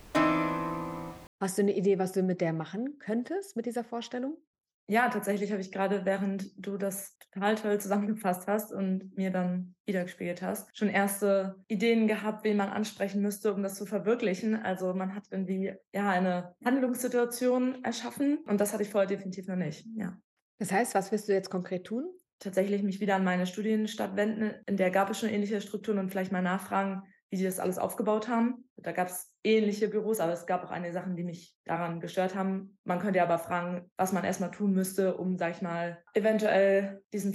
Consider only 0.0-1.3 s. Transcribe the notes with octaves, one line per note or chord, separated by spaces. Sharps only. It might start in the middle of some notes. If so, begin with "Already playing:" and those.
E3 B3 C4 D4 D#4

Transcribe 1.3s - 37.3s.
Hast du eine Idee, was du mit der machen könntest, mit dieser Vorstellung? Ja, tatsächlich habe ich gerade, während du das total toll zusammengefasst hast und mir dann wiedergespiegelt hast, schon erste Ideen gehabt, wen man ansprechen müsste, um das zu verwirklichen. Also man hat irgendwie ja eine Handlungssituation erschaffen und das hatte ich vorher definitiv noch nicht. Ja. Das heißt, was wirst du jetzt konkret tun? Tatsächlich mich wieder an meine Studienstadt wenden. In der gab es schon ähnliche Strukturen und vielleicht mal nachfragen, wie die das alles aufgebaut haben. Da gab es ähnliche Büros, aber es gab auch einige Sachen, die mich daran gestört haben. Man könnte aber fragen, was man erstmal tun müsste, um, sag ich mal, eventuell diesen